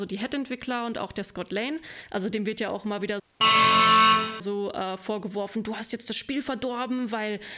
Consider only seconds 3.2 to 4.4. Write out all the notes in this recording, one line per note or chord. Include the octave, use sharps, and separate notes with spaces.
F2 A3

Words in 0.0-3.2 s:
so die Head-Entwickler und auch der Scott Lane, also dem wird ja auch mal wieder